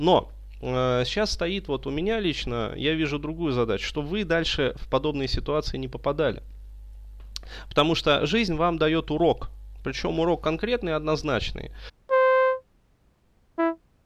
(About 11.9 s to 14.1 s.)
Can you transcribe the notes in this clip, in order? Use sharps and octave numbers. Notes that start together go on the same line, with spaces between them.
C5
E4